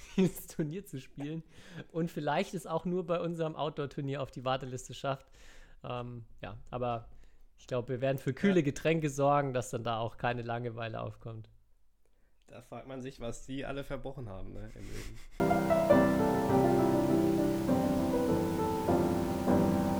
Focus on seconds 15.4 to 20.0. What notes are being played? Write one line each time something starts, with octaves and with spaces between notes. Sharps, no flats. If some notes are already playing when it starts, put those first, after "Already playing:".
Already playing: C2 C3 E3 G3 F5
F5
E5
C2 C3 E3 G3 D5
A4
A4
C2 C3 E3 G3 G4
F4
E4
D4
C2 C3 E3 G3 E4
D4
G1 F2 E3 G3 C4
D4
E4
B4
G1 F2 E3 G3 A4
A4
G1 F2 E3 G3 F4
G1 F2 E3 G3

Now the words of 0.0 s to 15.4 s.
dieses Turnier zu spielen. Und vielleicht es auch nur bei unserem Outdoor-Turnier auf die Warteliste schafft. Ähm, ja, aber ich glaube, wir werden für kühle Getränke sorgen, dass dann da auch keine Langeweile aufkommt. Da fragt man sich, was die alle verbrochen haben ne, im Leben.